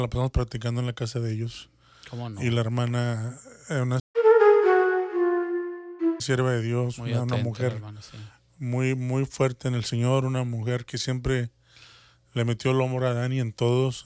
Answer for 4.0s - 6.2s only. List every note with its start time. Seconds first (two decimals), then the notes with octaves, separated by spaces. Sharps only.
4.16 A#4
4.23 A4
4.31 A#4
4.39 G#4
4.63 F#4
5.12 F4
6.00 E4